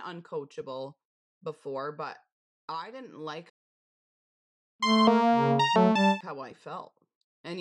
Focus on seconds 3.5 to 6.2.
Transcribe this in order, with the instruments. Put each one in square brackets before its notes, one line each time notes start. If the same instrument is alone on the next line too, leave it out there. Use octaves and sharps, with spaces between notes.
[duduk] A3 [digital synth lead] C6
[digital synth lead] A#3
[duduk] C#3
[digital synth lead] A#5
[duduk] F#3 [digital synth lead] A3
[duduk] G3 [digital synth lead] A5